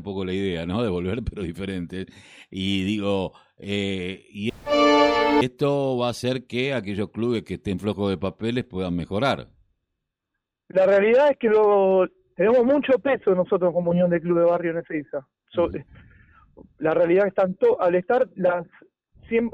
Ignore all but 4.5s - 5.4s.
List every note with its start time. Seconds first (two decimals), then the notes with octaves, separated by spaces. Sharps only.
4.70 A#3 D4 A4 D5